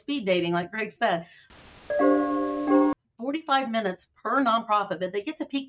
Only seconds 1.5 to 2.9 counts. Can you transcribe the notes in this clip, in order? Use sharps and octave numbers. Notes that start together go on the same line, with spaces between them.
D5
D4 G4 C5 F5
D4 G4 C5 G5 A#5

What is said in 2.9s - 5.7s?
45 minutes per nonprofit, but they get to peek